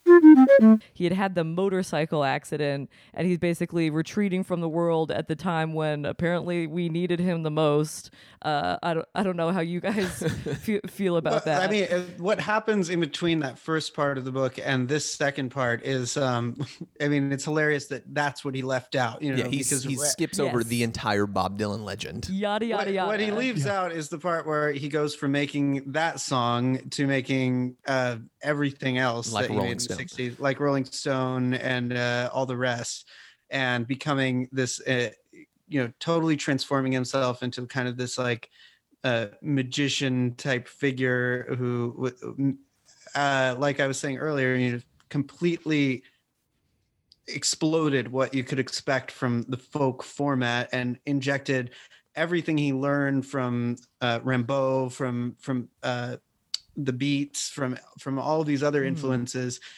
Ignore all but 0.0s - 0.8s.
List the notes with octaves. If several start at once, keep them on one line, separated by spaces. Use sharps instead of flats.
F4
D#4
C4
C#5
A3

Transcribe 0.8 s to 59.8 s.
He had had the motorcycle accident, and he's basically retreating from the world at the time when apparently we needed him the the most. Uh, I don't I don't know how you guys feel, feel about But, that. I mean, what happens in between that first part of the book and this second part is, um, I mean, it's hilarious that that's what he left out. You know, Yeah, he's, he wh- skips over Yes. the entire Bob Dylan legend. yada yada yada. what he leaves out is the part where he goes from making that song to making uh, everything else Like that Rolling made in the Stone. 60s, like Rolling Stone and uh, all the rest, and becoming this, uh, you know, totally transforming himself into kind of this like uh, magician type figure who, uh, like I was saying earlier, you know, completely exploded what you could expect from the folk format and injected everything he learned from uh, Rimbaud, from from uh, the beats, from from all these other influences,